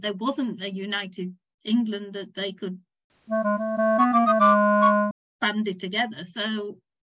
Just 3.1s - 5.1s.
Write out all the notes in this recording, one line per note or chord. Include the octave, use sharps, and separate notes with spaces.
A3
G#3
A3
A3
B3 C#6
A#3 D6
A3 D#6
G#3 D6
C#6